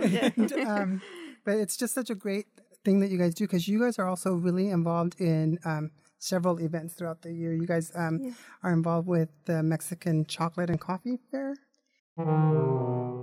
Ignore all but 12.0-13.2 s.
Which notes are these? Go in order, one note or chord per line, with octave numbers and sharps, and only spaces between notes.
E3
D#3
C3
B2